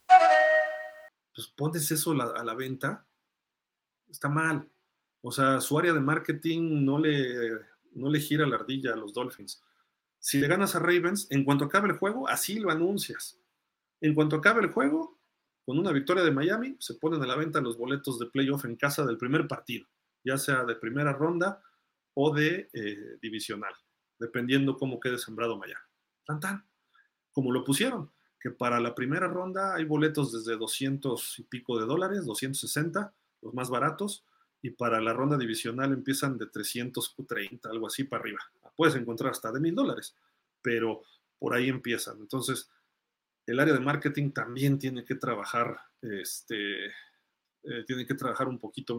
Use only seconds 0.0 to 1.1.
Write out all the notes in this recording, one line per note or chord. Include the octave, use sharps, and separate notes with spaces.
F#5
E5
D#5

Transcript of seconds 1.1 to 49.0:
pues pones eso a la venta, está mal. O sea, su área de marketing no le, no le gira la ardilla a los Dolphins. Si le ganas a Ravens, en cuanto acabe el juego, así lo anuncias. En cuanto acabe el juego, con una victoria de Miami, se ponen a la venta los boletos de playoff en casa del primer partido, ya sea de primera ronda o de eh, divisional, dependiendo cómo quede sembrado Miami. Tan, tan, como lo pusieron que para la primera ronda hay boletos desde 200 y pico de dólares, 260, los más baratos, y para la ronda divisional empiezan de 330, algo así para arriba. Puedes encontrar hasta de mil dólares, pero por ahí empiezan. Entonces, el área de marketing también tiene que trabajar, este, eh, tiene que trabajar un poquito